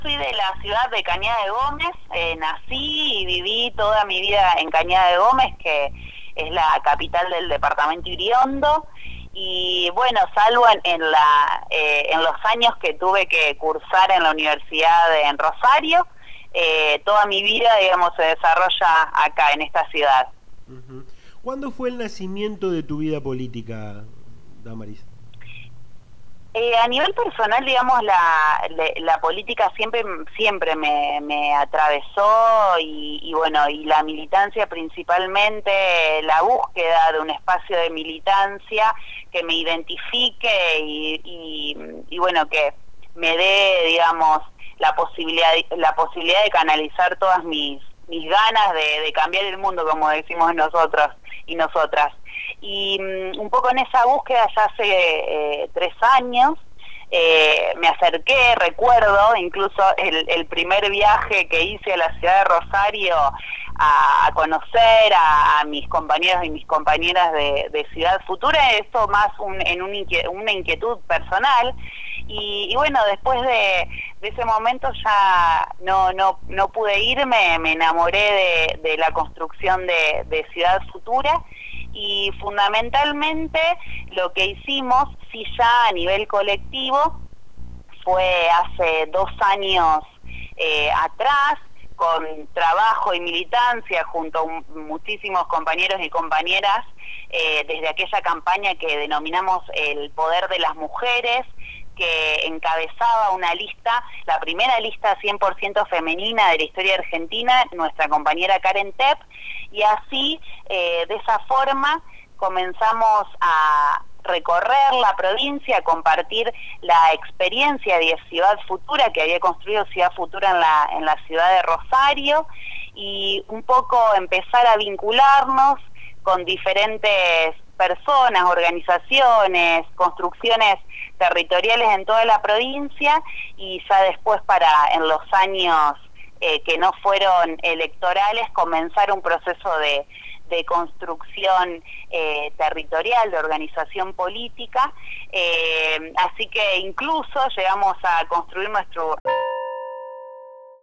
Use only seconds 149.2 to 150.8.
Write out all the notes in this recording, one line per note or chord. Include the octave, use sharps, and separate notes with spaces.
C5 D5 A#5 B5 A6 F7